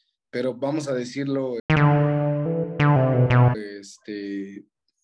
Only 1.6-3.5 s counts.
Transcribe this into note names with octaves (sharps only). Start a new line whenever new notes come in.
D#3
D3
E3
D3
C3
B2
B2